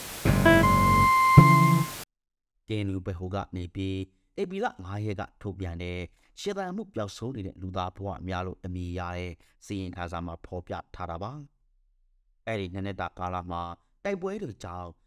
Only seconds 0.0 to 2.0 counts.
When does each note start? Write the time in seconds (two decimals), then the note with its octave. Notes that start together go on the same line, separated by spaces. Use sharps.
0.25 F#1 G#2 C3
0.45 E4
0.63 C6
1.37 C#3 E3 F3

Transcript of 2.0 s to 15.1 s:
ကင်းလူဘဟိုကနေပြီး အေပီလ9ရက်ကထုတ်ပြန်တဲ့ ရှေ့တန်မှုပျောက်ဆုံးနေတဲ့လူသားဘဝအများလို့အမည်ရတဲ့စီရင်ခါစာမှာဖော်ပြထားတာပါ။အဲ့ဒီနှစ်နှစ်တာကာလမှာတိုက်ပွဲတွေကြောင့်